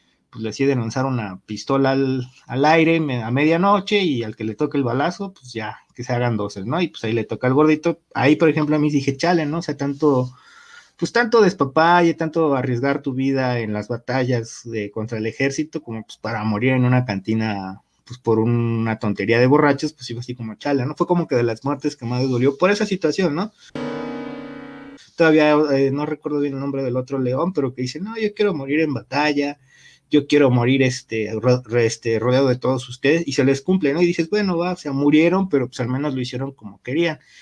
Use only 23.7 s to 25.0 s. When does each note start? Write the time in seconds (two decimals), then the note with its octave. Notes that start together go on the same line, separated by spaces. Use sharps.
23.75 D3 D#3 B3 C#4